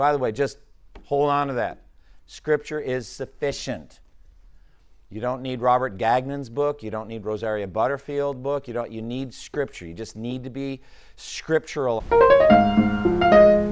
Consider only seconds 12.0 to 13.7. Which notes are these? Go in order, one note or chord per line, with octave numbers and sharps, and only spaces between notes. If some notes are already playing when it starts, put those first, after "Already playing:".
A#4
C5
C#5
D#5
G#2 F5
G#2
F3
F5
G#3 D#5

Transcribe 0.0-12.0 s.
By the way, just hold on to that. Scripture is sufficient. You don't need Robert Gagnon's book. You don't need Rosaria Butterfield book. You don't. You need Scripture. You just need to be scriptural